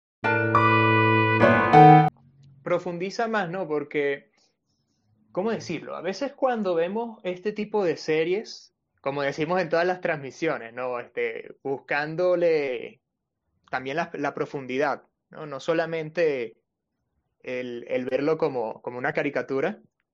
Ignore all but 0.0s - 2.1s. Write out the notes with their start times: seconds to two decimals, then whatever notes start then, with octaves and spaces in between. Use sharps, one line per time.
0.24 A2 D4 A#4 A5
0.55 B4 D6
1.40 G1 A#2 B3 D4 E4 C5 C#5
1.73 D#3 A4 F#5 G5